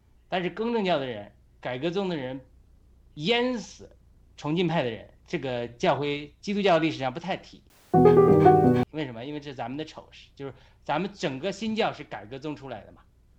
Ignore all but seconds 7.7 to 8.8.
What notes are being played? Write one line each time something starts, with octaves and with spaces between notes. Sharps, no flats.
E2 B2 F#4
G#4
G4
G2 D#3 G4
F#4
B2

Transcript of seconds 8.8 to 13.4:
为什么？因为这是咱们的丑事，就是咱们整个新教是改革宗出来的嘛。